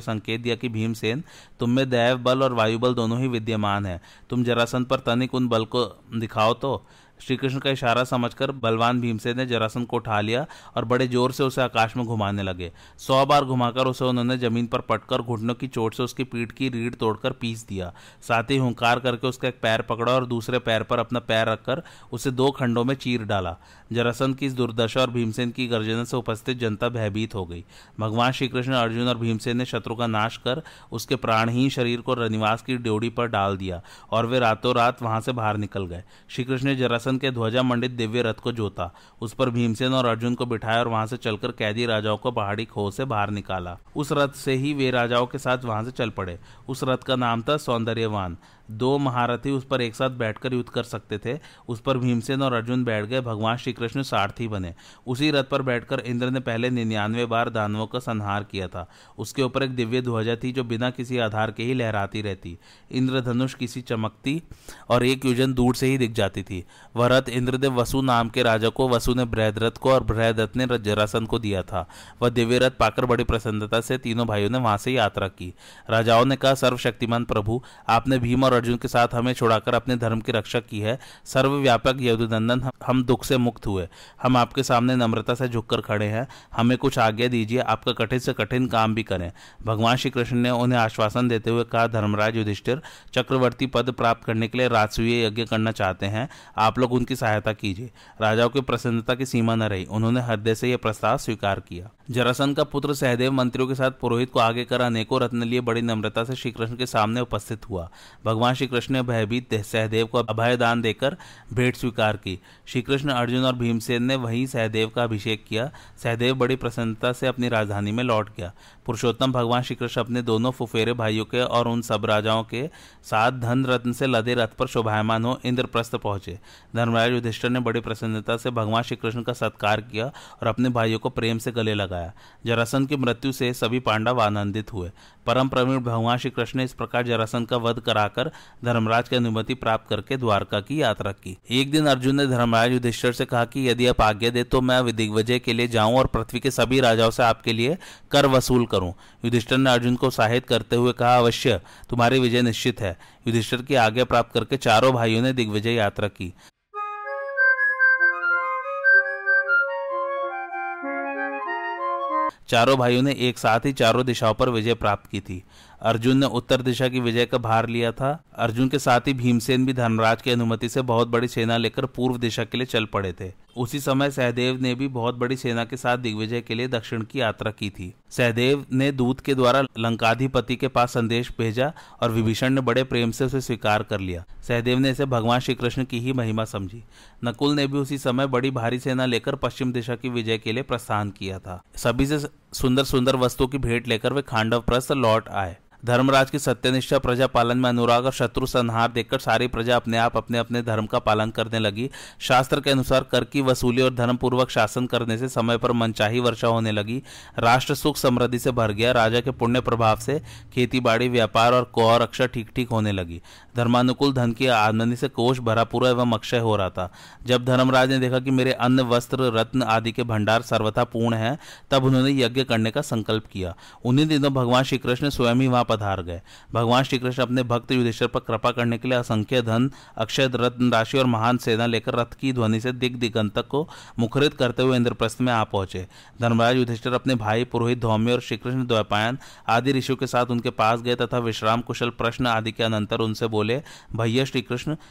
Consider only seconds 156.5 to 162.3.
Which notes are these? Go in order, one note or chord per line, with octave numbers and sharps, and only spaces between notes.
G#4 D#6
C#5 G#6
C5 G6
G#6
C5
G6
F4 G6
D#6
F6
C5
D#6
C#5 D#6
G6
G4
G#6
C#5 G6
F6
C#5
A#5
F4 C6
C#6
F4
G5
F4 G5
C#4 F5
G#5
G#4 G5
G#5
C6
F4 A#5
A#5
C#5 C6
C#6
D#4 C6